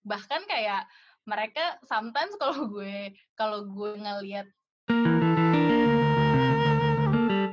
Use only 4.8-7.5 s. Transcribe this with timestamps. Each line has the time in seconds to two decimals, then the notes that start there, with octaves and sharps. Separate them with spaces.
4.89 A#3 A#4
5.05 E3
5.22 E3 A4
5.37 E3
5.53 D4 A#4
5.69 A#3
5.86 D2
6.01 D2
6.17 D2
6.34 C3
6.49 D2
6.65 D2
6.81 D2
6.97 D2
7.06 G4
7.13 A#3 A4
7.30 G3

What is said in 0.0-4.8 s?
Bahkan kayak mereka sometimes kalau gue kalau gue ngelihat